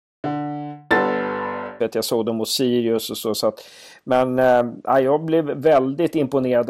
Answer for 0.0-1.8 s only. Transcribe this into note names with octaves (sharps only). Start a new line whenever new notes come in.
D3
G1 G2 B3 A4 A6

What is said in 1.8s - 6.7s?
vet jag såg dem mot Sirius och så. så att, men äh, jag blev väldigt imponerad